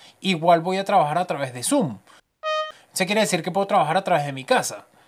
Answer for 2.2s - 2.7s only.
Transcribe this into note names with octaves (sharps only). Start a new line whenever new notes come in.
D#5